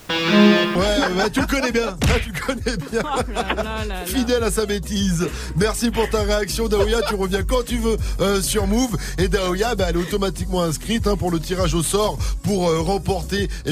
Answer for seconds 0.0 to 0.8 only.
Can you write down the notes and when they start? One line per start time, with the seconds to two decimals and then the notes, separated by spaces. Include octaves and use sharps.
0.10 E3
0.28 F3 G#3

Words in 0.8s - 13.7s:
Ouais, bah, tu le connais bien. Ah, tu le connais bien. Oh là là là là. Fidèle à sa bêtise. Merci pour ta réaction, Daoya. Tu reviens quand tu veux euh, sur Move. Et Daoya, bah, elle est automatiquement inscrite hein, pour le tirage au sort pour euh, remporter eh